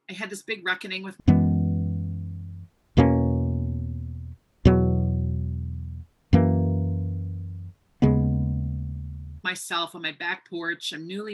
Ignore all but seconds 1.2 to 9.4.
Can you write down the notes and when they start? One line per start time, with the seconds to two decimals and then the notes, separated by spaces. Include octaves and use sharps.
1.28 F#2 E3 G#3 B3
2.97 E2 B2 A#3 C#4
4.65 E2 B2 F#3
6.33 F#2 E3 A#3
8.02 D#2 C#3 G#3 B3